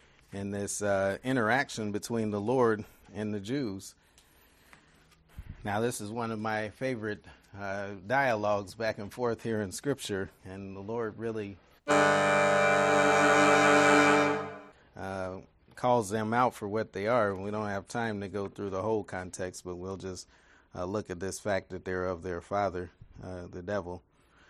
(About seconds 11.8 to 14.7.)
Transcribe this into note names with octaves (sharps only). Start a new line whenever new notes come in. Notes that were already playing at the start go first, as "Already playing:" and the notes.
G2 D3 G#3 D4